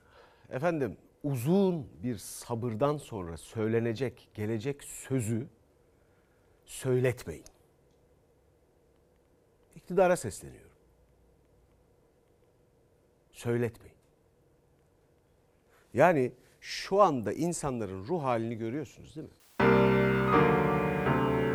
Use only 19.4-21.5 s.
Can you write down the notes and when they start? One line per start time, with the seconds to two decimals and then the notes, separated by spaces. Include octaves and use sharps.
19.59 C2 C3 G3 A#3
20.28 D#6
20.32 D#2 D3 F#3 A#3 D6
21.06 D2 C3 F#3 A3